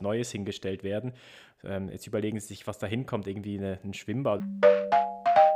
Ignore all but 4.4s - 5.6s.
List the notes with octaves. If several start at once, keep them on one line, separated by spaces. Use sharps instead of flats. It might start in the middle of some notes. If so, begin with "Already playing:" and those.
Already playing: G3
B4 D5
F5 G#5
F5
D#5 G5